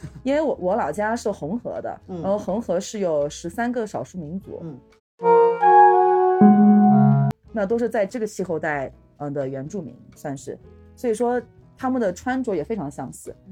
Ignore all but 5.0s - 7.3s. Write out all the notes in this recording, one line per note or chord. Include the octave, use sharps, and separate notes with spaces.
F3 A#4
F#4 G#5
F#5
G#3
C#3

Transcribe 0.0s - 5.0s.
因为我我老家是红河的，嗯然后红河是有十三个少数民族，嗯，